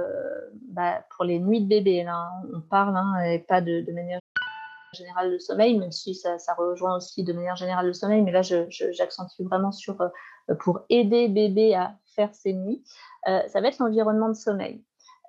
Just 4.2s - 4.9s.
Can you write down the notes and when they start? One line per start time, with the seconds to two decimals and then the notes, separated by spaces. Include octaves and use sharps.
4.36 F#6
4.42 B5
4.47 A5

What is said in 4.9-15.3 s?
générale le sommeil, même si ça, ça, rejoint aussi de manière générale le sommeil, mais là j'accentue vraiment sur pour aider bébé à faire ses nuits, ça va être l'environnement de sommeil.